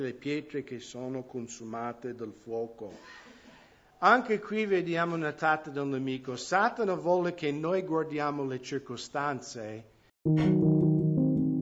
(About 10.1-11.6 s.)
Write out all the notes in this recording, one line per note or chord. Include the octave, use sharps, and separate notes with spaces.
D#3
F#3
D#3
D#3
D#3
C4
C4